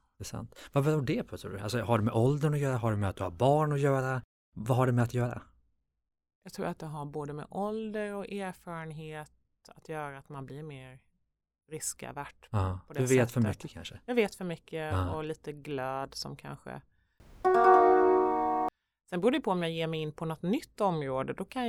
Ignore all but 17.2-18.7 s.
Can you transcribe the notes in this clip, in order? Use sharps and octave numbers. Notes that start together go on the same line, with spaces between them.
F#4
A#3
F#4
D#4